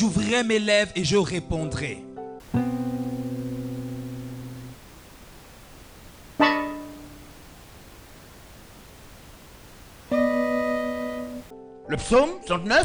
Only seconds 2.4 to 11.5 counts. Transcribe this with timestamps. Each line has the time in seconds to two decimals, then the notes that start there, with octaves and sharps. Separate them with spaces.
2.54 B2 B3 C4
6.40 D4 D#5 A5 B5 C#6
10.11 B3 B4 D5 D#5